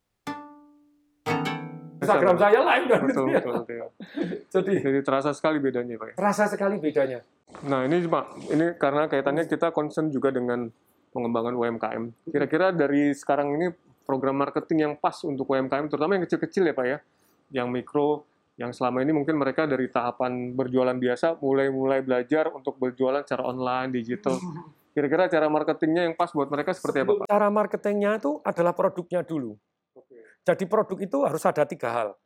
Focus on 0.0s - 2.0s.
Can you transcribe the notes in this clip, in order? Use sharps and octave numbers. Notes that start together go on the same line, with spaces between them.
D4
D#3 E3 B3 C#4 A4 A#5
A4 C#5 F#5 G5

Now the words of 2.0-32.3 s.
Instagram saya live kan gitu betul, betul, betul. Jadi Jadi terasa sekali bedanya Pak. terasa sekali bedanya. Nah ini Pak, ini karena kaitannya kita concern juga dengan pengembangan UMKM. Kira-kira dari sekarang ini program marketing yang pas untuk UMKM, terutama yang kecil-kecil ya Pak ya, yang mikro, yang selama ini mungkin mereka dari tahapan berjualan biasa, mulai-mulai belajar untuk berjualan secara online, digital. Kira-kira cara marketingnya yang pas buat mereka seperti apa Pak? Cara marketingnya itu adalah produknya dulu. Jadi produk itu harus ada tiga hal.